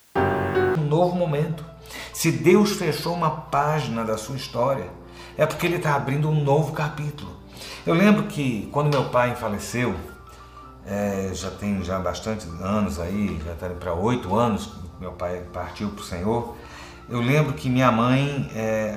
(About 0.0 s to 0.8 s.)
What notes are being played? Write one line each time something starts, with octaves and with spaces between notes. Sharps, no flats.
G1 F#2 C#3 G4
F#4